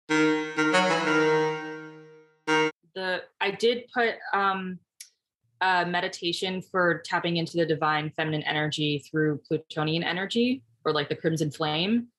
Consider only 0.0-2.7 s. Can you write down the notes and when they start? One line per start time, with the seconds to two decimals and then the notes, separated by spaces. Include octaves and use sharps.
0.10 D#3
0.57 D#3
0.73 F#3
0.90 E3
1.05 D#3
2.48 D#3